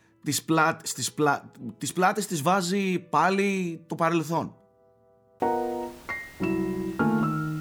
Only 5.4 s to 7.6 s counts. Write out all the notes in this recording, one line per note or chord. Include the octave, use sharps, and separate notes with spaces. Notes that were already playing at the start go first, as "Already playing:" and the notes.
B3 F4 A#4 D#5 F#5 A#5
A#6 C7
C2 F#3 E4 E7
D#3 A3 A#3 F4 G#5 F6
D#3 E6